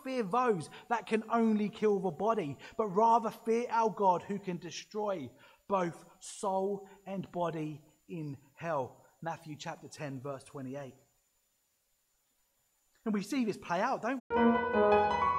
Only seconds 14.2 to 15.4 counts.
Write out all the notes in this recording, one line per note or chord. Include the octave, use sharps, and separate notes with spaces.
A#4
A#3 B4
B4
G#3 B4
G#5
B5
C#6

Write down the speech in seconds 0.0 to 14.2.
fear those that can only kill the body, but rather fear our God who can destroy both soul and body in hell. Matthew chapter 10, verse 28. And we see this play out, don't